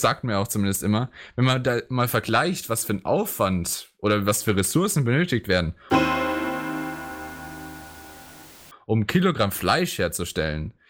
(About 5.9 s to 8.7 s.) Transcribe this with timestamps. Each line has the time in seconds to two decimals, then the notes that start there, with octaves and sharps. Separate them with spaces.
5.91 D#2 D#3 C4 E4 C5 D#7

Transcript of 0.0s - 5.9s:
sagt mir auch zumindest immer, wenn man da mal vergleicht, was für ein Aufwand oder was für Ressourcen benötigt werden,